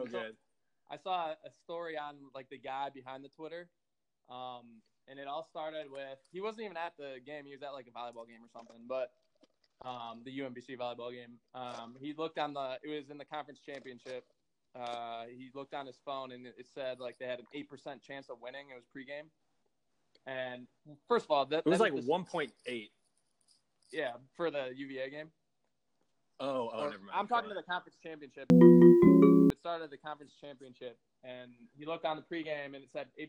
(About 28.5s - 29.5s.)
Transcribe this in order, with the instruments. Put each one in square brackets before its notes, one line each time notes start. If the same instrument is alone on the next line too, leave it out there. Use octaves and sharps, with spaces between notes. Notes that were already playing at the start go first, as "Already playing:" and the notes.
Already playing: [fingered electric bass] F3 B3
[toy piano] F4
F4
[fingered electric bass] F3 G#3 C#4 [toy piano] F#4
[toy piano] G#4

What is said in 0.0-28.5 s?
so good. I saw a story on like the guy behind the Twitter, um, and it all started with he wasn't even at the game. He was at like a volleyball game or something, but um, the UMBC volleyball game. Um, he looked on the. It was in the conference championship. Uh, he looked on his phone and it said like they had an eight percent chance of winning. It was pregame. And first of all, that It was that like is 1.8. yeah for the UVA game. Oh, oh, Or- never mind. I'm talking to the conference championship.